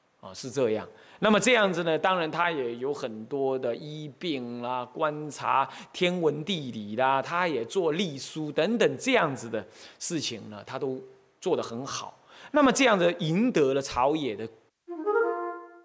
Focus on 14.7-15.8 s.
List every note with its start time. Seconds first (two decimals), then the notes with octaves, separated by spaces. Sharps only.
14.88 F4
14.96 D#4
15.05 G#4
15.14 A#4
15.22 F4